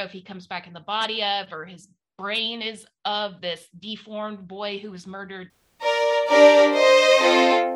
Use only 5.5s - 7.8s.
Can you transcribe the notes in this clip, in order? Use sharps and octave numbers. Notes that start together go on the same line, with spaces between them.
A#4 D5
D4 G4 A#4 D5
C5 D#5
C4 F4 A4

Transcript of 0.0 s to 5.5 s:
if he comes back in the body of or his brain is of this deformed boy who was murdered